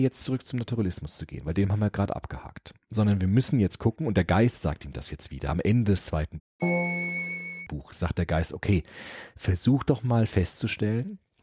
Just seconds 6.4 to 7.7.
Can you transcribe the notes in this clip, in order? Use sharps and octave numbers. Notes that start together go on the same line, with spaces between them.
F3 C#7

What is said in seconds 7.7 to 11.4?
Buchs sagt der Geist, okay, versuch doch mal festzustellen,